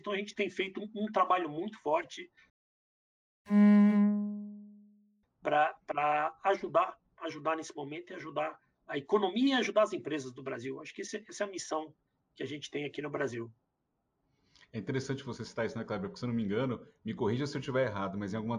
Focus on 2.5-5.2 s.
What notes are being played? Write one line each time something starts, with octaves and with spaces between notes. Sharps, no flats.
G#3